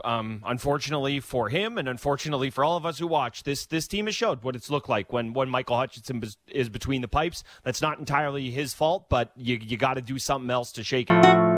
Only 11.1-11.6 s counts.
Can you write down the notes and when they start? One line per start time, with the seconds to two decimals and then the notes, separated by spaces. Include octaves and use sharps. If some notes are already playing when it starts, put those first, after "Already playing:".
Already playing: A2 F3 A3
11.23 F#4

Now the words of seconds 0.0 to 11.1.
Um, unfortunately for him, and unfortunately for all of us who watch, this this team has showed what it's looked like when when Michael Hutchinson is between the pipes. That's not entirely his fault, but you you got to do something else to shake